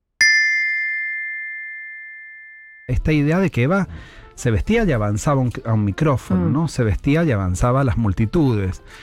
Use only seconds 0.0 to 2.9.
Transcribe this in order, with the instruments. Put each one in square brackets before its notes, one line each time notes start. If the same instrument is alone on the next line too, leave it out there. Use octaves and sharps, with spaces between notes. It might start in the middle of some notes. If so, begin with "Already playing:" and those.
[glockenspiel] A6 C7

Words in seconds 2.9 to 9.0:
esta idea de que Eva se vestía y avanzaba un- a un micrófono, Mm. ¿no? Se vestía y avanzaba a las multitudes.